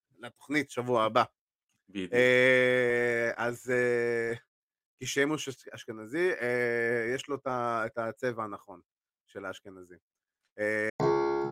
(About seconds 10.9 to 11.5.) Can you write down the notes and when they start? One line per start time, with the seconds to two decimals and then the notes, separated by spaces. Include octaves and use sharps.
11.00 C#2